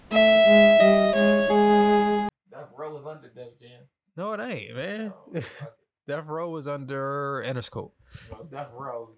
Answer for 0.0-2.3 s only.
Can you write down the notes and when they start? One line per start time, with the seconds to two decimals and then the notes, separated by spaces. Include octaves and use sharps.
0.11 A3 E5
0.46 G#3
0.80 G3 D#5
1.15 G#3 C#5
1.49 G#3 G#4